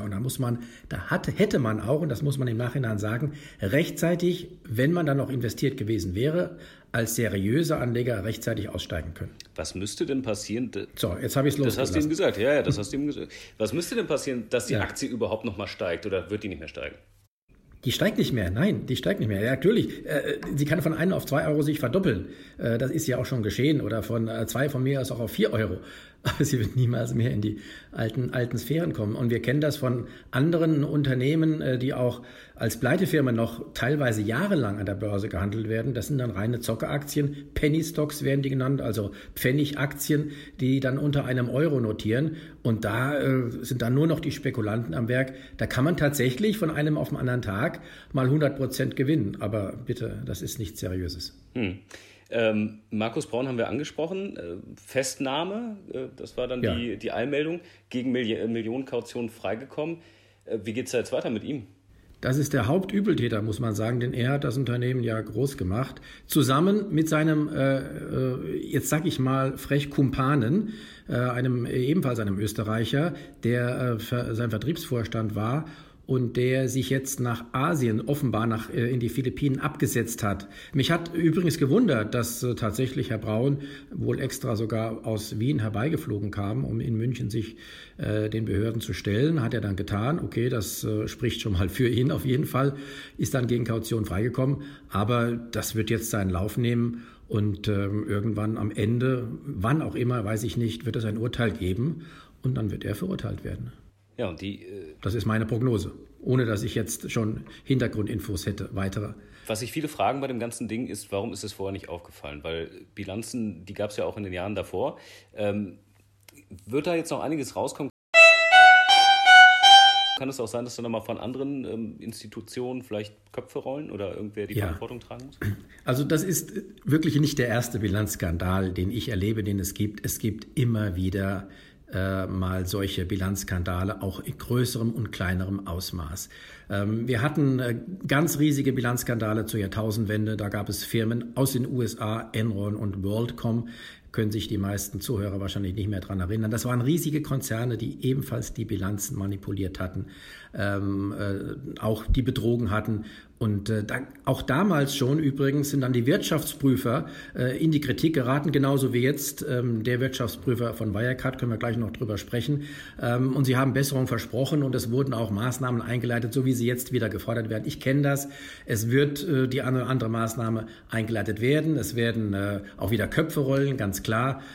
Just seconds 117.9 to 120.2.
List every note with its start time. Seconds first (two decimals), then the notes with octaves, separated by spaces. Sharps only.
118.14 E5
118.52 F#5
118.89 G5
119.26 F#5
119.63 G5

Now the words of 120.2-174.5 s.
Kann es auch sein, dass da nochmal von anderen ähm, Institutionen vielleicht Köpfe rollen oder irgendwer die ja. Verantwortung tragen muss? Also das ist wirklich nicht der erste Bilanzskandal, den ich erlebe, den es gibt. Es gibt immer wieder äh, mal solche Bilanzskandale, auch in größerem und kleinerem Ausmaß. Ähm, wir hatten äh, ganz riesige Bilanzskandale zur Jahrtausendwende. Da gab es Firmen aus den USA, Enron und WorldCom, können sich die meisten Zuhörer wahrscheinlich nicht mehr dran erinnern. Das waren riesige Konzerne, die ebenfalls die Bilanzen manipuliert hatten, ähm, äh, auch die betrogen hatten. Und äh, da, auch damals schon übrigens sind dann die Wirtschaftsprüfer äh, in die Kritik geraten, genauso wie jetzt ähm, der Wirtschaftsprüfer von Wirecard, können wir gleich noch drüber sprechen. Ähm, und sie haben Besserung versprochen und es wurden auch Maßnahmen eingeleitet, so wie sie jetzt wieder gefordert werden. Ich kenne das. Es wird äh, die eine oder andere Maßnahme eingeleitet werden. Es werden äh, auch wieder Köpfe rollen, ganz klar.